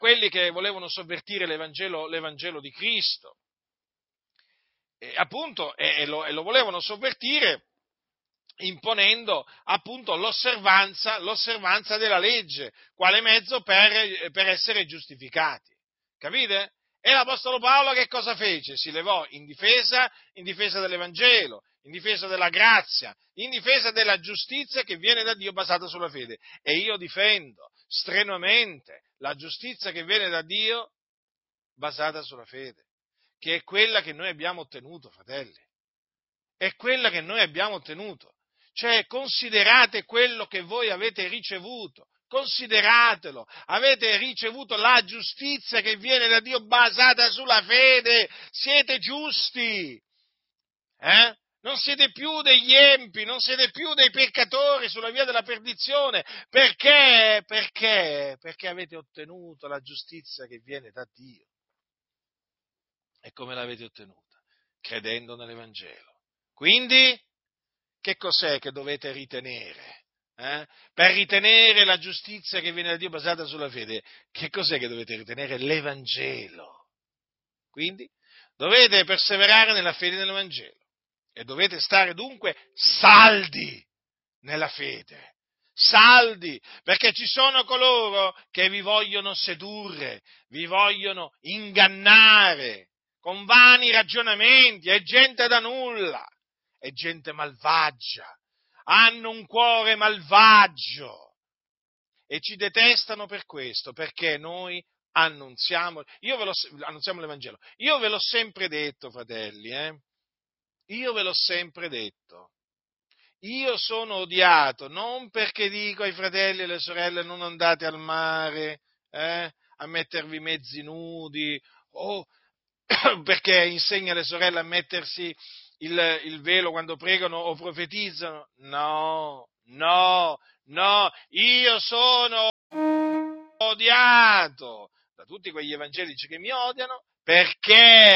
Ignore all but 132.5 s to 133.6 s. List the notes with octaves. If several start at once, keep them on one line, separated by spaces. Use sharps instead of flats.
D#4